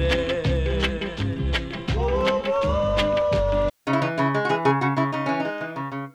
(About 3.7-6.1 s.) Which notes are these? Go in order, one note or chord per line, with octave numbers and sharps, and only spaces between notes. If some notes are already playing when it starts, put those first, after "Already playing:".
C#3 D#4
E4
E3 D#4
C#3 E4
G#3
F#4
E3 G#4
C#3 G#4
C#3 F#4
C#3 E4
C#3 D#4
E3 C#4
D#4
G#3
E3
C#3
C#3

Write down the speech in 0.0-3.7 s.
bad.